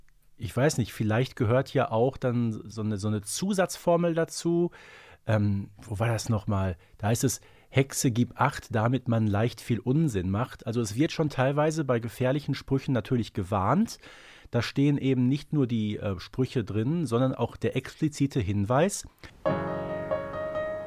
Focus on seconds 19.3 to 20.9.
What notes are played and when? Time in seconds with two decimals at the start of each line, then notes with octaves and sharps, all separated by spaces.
19.46 F#2 C#3 E3 C#5
19.67 D#5
19.89 D#5
20.11 C#5
20.33 D#5
20.55 D#5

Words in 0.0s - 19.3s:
ich weiß nicht, vielleicht gehört ja auch dann so eine, so eine Zusatzformel dazu. Ähm, wo war das nochmal? Da heißt es, Hexe gib acht, damit man leicht viel Unsinn macht. Also es wird schon teilweise bei gefährlichen Sprüchen natürlich gewarnt. Da stehen eben nicht nur die äh, Sprüche drin, sondern auch der explizite Hinweis,